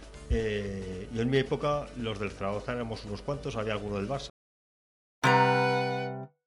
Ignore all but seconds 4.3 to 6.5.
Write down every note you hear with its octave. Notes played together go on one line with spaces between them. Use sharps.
C3 G3 B4 F#5 A#5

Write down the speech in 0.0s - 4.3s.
eh, yo en mi época los del Zaragoza éramos unos cuantos, había alguno del Barça,